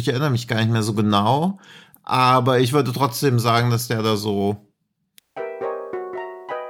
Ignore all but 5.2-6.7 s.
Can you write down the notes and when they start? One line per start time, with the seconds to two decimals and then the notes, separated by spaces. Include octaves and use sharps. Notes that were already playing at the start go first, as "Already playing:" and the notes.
5.37 G4 A#4 B4 E5 G5
5.61 G4 A#4 C5 C#5 D#5 G#5
5.93 F#4
6.13 F#4 E5 A#5
6.49 B4 D#5 G5 G#5 B5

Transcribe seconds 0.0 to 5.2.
Ich erinnere mich gar nicht mehr so genau. Aber ich würde trotzdem sagen, dass der da so